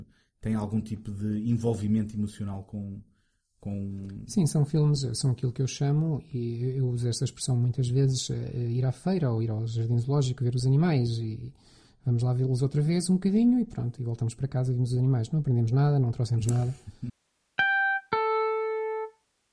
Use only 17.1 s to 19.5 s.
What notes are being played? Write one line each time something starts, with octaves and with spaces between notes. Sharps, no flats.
G5
A4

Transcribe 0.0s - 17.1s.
tem algum tipo de envolvimento emocional com. com... Sim, são filmes, são aquilo que eu chamo, e eu uso esta expressão muitas vezes, eh, ir à feira ou ir ao jardim zoológico ver os animais e vamos lá vê-los outra vez um bocadinho e pronto, e voltamos para casa e vimos os animais. Não aprendemos nada, não trouxemos nada,